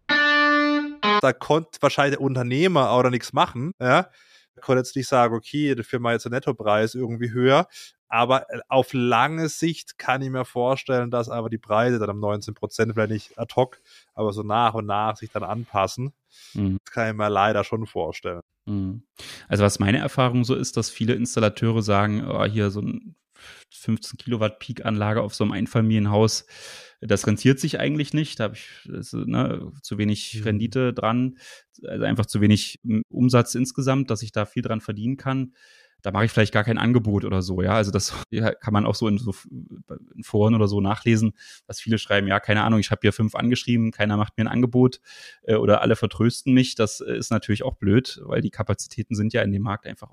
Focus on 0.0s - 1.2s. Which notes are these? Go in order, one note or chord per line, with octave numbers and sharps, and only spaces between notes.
D4
G#3